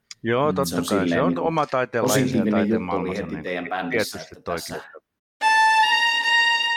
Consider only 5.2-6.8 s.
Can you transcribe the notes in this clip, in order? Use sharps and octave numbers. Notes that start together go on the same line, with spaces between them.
A5
A#5
A#5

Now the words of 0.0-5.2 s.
Joo, totta se on kai. Se on niin oma taiteen Positiivinen juttu oli heti niin teidän bändissä. Että tässä...